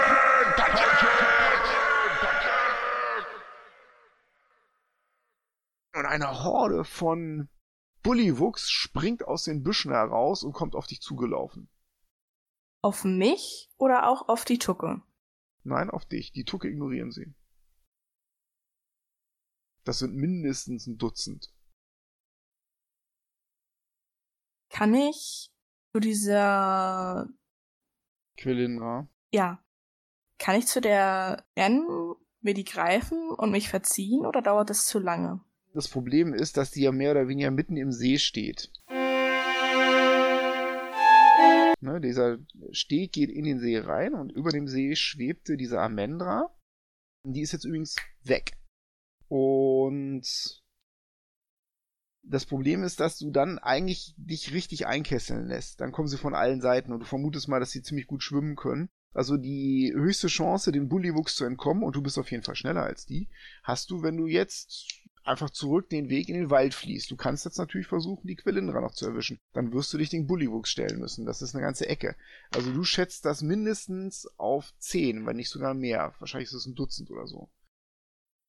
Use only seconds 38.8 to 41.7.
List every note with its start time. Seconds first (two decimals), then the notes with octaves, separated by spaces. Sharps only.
38.91 C4 F4
40.95 G#5 A5
41.37 C#4 E4 E5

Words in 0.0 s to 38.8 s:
Tantchen! und eine Horde von Bullywuchs springt aus den Büschen heraus und kommt auf dich zugelaufen. Auf mich oder auch auf die Tucke? Nein, auf dich. Die Tucke ignorieren sie. Das sind mindestens ein Dutzend. Kann ich zu dieser, Quelindra. ja, kann ich zu der rennen, mir die greifen und mich verziehen oder dauert es zu lange? Das Problem ist, dass die ja mehr oder weniger mitten im See steht.